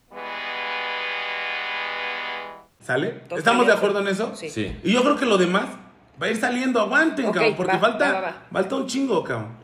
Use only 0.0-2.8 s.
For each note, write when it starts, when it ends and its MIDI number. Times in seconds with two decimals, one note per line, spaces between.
0.11 2.61 47
0.11 2.61 52
0.11 2.61 55
0.11 2.61 56
0.11 2.61 59